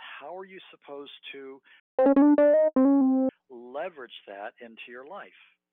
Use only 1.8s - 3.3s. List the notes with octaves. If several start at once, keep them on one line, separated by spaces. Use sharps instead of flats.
C4
C#4
C#4
D4
D4
D#4
C4
C#4
C4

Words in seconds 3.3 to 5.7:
leverage that into your life?